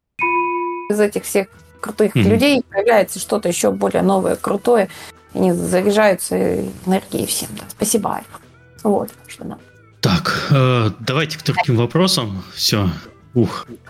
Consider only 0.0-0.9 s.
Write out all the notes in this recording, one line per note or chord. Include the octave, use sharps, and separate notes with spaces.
F4 B5 C#7 D#7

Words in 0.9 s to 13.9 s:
из этих всех крутых mm-hmm. людей появляется что-то еще более новое, крутое, они заряжаются энергией всем. Да. Спасибо, Альфа. Вот, что нам. Так, э, давайте к таким вопросам. Все, ух,